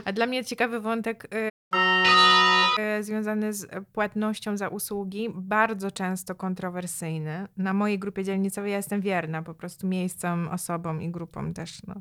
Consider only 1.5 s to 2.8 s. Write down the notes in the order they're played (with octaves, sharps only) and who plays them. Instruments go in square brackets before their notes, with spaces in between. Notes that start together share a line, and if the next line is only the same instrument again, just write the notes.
[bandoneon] F#3 A#5 [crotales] E6
[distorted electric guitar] B4 [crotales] D#6 F7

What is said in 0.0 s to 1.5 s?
A dla mnie ciekawy wątek